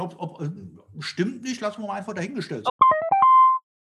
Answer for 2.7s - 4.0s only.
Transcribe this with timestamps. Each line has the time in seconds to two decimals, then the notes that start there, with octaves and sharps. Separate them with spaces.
2.81 C6
2.91 D#5
3.02 E5
3.12 G5
3.22 C6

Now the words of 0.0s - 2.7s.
Ob, ob, äh, stimmt nicht, lassen wir mal einfach dahingestellt sein.